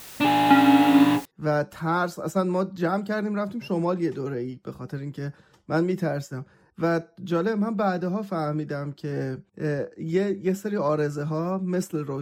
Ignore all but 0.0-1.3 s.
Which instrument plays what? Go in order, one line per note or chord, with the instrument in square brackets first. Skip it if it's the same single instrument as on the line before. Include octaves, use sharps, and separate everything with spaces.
[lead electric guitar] D4 G#4
[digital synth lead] C#4